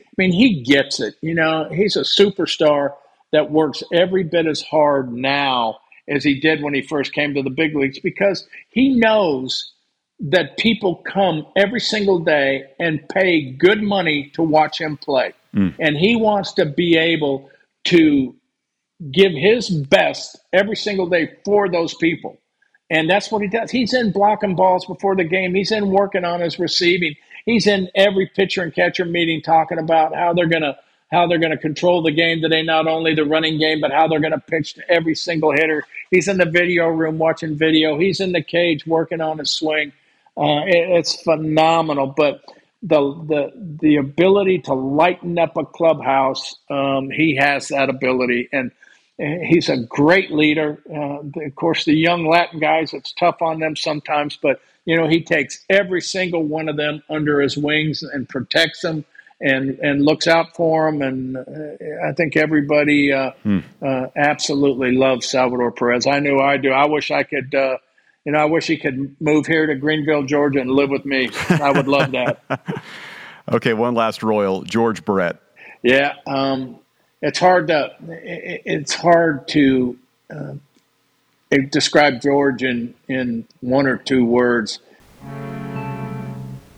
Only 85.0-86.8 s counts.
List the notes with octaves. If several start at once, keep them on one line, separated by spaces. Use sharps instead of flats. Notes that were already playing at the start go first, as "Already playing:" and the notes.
C#3 F#3 A3
C2 A5